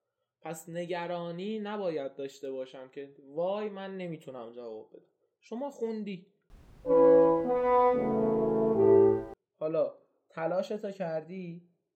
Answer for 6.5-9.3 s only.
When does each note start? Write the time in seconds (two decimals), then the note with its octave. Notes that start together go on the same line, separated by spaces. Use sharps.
6.86 E3 C#4 B4
7.45 B3
7.95 F#2 C#3 E3 A3
8.75 A2 G4